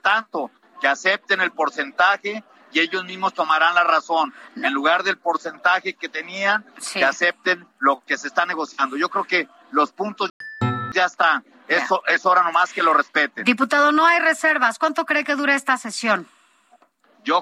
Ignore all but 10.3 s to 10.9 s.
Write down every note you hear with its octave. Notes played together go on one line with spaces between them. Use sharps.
A6
B2 E6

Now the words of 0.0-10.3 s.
tanto, que acepten el porcentaje y ellos mismos tomarán la razón. En lugar del porcentaje que tenían, que acepten lo que se está negociando. Yo creo que los puntos